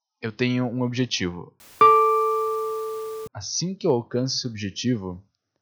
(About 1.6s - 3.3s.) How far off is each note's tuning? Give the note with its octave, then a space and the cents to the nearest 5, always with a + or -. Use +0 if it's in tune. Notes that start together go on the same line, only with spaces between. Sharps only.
A4 +0 D6 +0